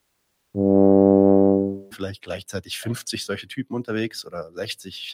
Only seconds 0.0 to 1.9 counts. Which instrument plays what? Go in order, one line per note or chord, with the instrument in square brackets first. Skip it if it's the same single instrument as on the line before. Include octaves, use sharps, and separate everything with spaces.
[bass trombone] G2